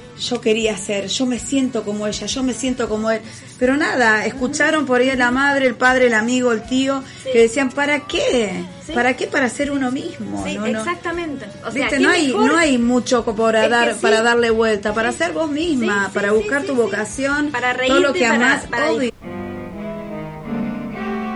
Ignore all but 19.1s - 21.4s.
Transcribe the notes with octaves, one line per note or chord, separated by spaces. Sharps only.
G2 B2 F3
E3 G#3 E4
D#3
D3 G3 G#3 A#3 C4 D4
A3 C4 F#4 G4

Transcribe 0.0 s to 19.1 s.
yo quería ser, yo me siento como ella, yo me siento como él, pero nada, escucharon por ahí la madre, el padre, el amigo, el tío Sí. que decían ¿para qué? Sí. ¿Para qué para ser uno mismo? Sí, No, no. exactamente. O sea, Viste, ¿qué no hay, mejor? no hay mucho para Es que dar, para darle vuelta, para ser vos misma, para buscar tu vocación, para reírte, todo lo que para, amás, para obvio.